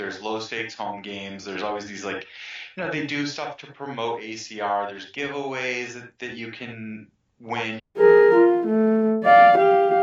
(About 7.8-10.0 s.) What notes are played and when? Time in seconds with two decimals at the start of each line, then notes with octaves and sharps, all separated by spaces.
7.97 G#4 A#4
8.35 F4
8.67 A3
9.24 D5 F5
9.58 G4 F5